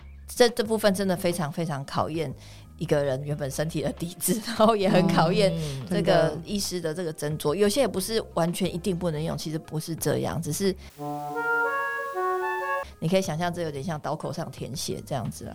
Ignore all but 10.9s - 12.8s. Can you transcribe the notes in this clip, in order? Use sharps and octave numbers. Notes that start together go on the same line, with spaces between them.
D3
A#4
C#5
F#4
A5
C#5